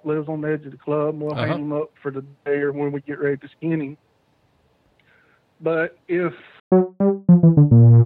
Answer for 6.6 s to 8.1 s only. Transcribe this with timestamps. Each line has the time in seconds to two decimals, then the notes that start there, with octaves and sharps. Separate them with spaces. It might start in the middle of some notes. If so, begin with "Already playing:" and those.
6.72 F#3
7.00 G3
7.29 F3
7.43 E3
7.57 D3
7.71 A#2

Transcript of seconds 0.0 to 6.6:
Lives on the edge of the club. And we'll Uh-huh. hang him up for the day or when we get ready to skin him. But if